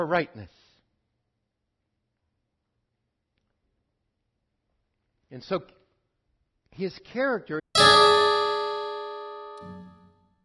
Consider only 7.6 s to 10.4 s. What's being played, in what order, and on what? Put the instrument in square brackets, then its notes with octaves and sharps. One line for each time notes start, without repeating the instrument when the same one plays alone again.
[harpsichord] D4 G#4 E5